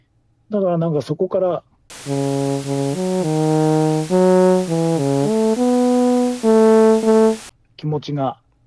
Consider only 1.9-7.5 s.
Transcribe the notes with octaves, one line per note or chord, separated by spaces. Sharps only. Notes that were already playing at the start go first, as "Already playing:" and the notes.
C#3
C#3
F#3
D#3
F#3
E3
C#3
A3
B3
A3
A3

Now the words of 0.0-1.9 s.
だからなんかそこから